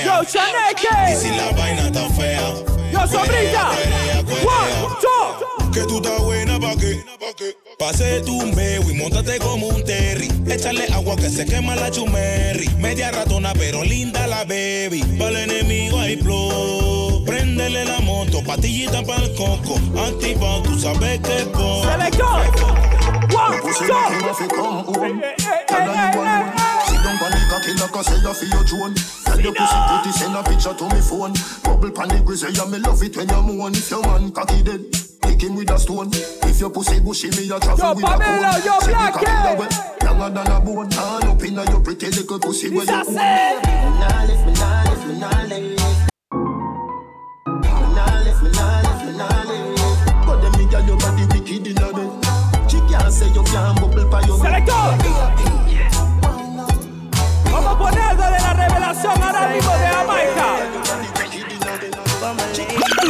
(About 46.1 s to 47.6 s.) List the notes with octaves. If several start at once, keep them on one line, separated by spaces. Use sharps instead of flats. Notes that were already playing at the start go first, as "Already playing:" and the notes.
E2 C#3 F3 A3 C4 C#6
C6
A#5
A#5
B5
C#3 E3 D#6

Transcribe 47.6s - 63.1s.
Nah lift me, nah lift me, nah lift. But them me girl your body wicked inna bed. She can't say you can't bubble pa your Selector. Vamos a poner de la revelación ahora mismo de Jamaica.